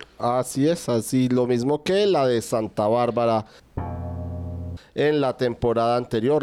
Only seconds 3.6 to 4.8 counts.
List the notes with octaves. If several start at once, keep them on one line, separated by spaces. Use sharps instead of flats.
F2 B2